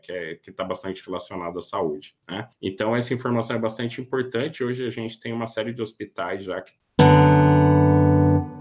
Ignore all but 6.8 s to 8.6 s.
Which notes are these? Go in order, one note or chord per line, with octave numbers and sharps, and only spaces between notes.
F#2 D3 B3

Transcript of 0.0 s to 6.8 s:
que é, está bastante relacionado à saúde, né. Então essa informação é bastante importante. Hoje a gente tem uma série de hospitais já que